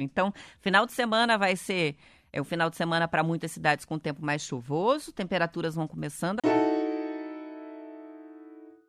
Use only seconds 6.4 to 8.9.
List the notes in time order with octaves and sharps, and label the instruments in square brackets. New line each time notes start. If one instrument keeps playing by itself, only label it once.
[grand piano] D#4 E4 F#4 A4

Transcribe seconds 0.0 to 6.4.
Então, final de semana vai ser é o final de semana para muitas cidades com tempo mais chuvoso, temperaturas vão começando